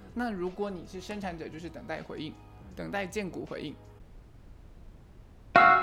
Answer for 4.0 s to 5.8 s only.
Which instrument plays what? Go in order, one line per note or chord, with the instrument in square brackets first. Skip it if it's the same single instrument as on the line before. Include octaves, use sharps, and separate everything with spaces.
[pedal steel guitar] F#4 E6 [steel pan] F5 G#5